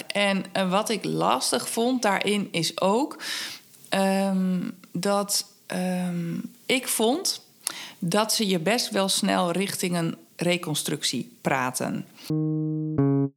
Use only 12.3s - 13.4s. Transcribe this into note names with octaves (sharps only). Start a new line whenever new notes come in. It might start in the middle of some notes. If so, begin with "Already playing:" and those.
Already playing: D#3
C#3